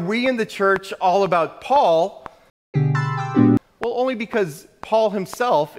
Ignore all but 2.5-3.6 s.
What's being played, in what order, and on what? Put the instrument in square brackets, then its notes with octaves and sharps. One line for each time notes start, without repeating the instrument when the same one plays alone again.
[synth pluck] B2 D3 G4 G#4
A5 B5 C6 E6 F#6 A6
G5 D6 E6
A#2 G#3 B3 D4 F#4 G4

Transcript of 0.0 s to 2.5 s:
we in the church all about Paul?